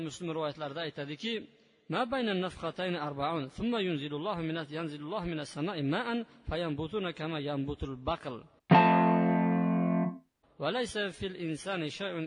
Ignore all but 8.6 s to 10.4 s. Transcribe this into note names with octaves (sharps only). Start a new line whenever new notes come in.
F3 A3 C4 F5 A5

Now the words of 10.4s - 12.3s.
وليس في الإنسان شيء